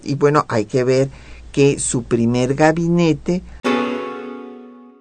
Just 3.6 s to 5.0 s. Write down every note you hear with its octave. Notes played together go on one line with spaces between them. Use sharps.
B3 C#4 F#4 G#4 A4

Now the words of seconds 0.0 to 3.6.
Y bueno, hay que ver que su primer gabinete